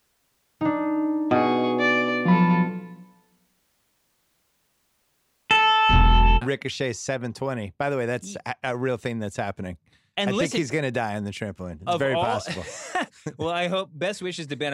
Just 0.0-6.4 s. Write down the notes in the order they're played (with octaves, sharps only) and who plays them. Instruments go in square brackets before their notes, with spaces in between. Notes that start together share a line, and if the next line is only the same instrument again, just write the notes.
[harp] D4 D#4
[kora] B2 [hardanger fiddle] G#4 C#6
[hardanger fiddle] D5
[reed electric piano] F3 F#3 B5 [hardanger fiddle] F4 A4
[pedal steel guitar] A4
[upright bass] E1 B1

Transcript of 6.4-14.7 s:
do Ricochet 720. By the way, that's a, a real thing that's happening. and I listen, think he's going to die on the trampoline. It's very all- possible. well, I hope best wishes to Ben.